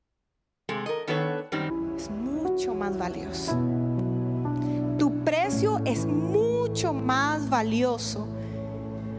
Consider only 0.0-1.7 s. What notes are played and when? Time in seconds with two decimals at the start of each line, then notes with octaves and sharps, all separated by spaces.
0.69 C3 G#3 A3
0.86 A#4 D#5
1.07 D#3 B3 D4 A4 B4 C#5
1.52 F#2 D#3 G3 C4 D#4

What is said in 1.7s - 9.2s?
es mucho más valioso. Tu precio es mucho más valioso